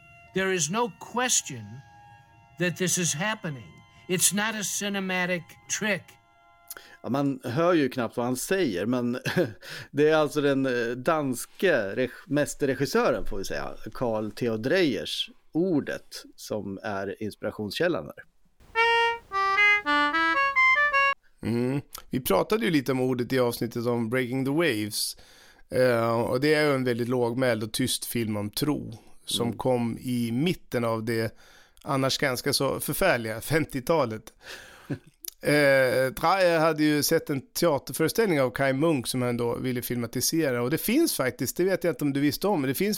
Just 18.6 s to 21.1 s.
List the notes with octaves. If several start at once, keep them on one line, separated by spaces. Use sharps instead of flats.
A#4
G4
G#4
D4
E4
C#5
C6
D5
C#5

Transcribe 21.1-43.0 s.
Mm. Vi pratade ju lite om ordet i avsnittet om Breaking the Waves. Eh, och det är ju en väldigt lågmäld och tyst film om tro. Som kom i mitten av det annars ganska så förfärliga 50-talet. Eh, Dreyer hade ju sett en teaterföreställning av Kai Munk som han då ville filmatisera. Och det finns faktiskt, det vet jag inte om du visste om, men det finns